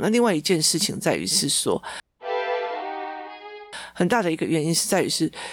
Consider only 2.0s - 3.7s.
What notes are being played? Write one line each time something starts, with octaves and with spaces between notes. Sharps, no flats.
G4 A4 B4 E5 F5 A5
D#4 F#4 G4
G#4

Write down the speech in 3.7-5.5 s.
很大的一个原因是在于是